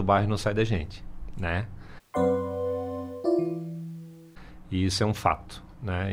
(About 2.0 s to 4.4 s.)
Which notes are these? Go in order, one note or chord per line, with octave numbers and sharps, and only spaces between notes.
F#2 C4 B4 D5 F#5 C6
E4 F4 D5
E3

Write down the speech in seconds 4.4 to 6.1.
E isso é um fato, né?